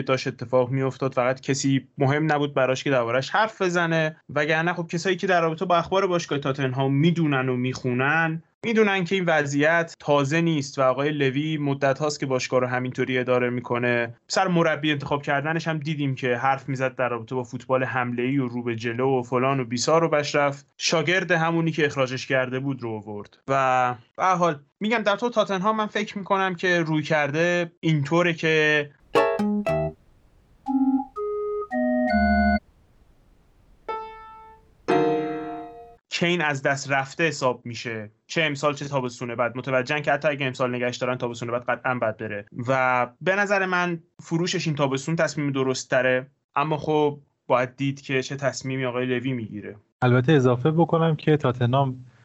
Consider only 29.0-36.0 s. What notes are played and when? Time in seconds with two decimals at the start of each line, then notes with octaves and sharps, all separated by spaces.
29.15 G#4 A#4 C#5 E5 A5
29.39 G#3
29.67 D#2 E5
30.68 C4 C#4
31.16 G#4
31.72 B3 D#5
32.09 D2 G#3 F5 F#6
33.89 A4
34.88 D3 D#3 F#3 A#4 F5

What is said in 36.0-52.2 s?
کین از دست رفته حساب میشه. چه امسال چه تابستونه. بعد متوجهن که حتی اگه امسال نگهش دارن تابستونه بعد قطعا بد بره. و به نظر من فروشش این تابستون تصمیم درست تره اما خب باید دید که چه تصمیمی آقای لوی می‌گیره. البته اضافه بکنم که تاتنهام